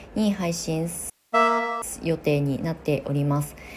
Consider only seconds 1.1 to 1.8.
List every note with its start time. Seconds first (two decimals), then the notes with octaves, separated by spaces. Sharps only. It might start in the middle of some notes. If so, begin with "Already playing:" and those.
1.34 A#3 E5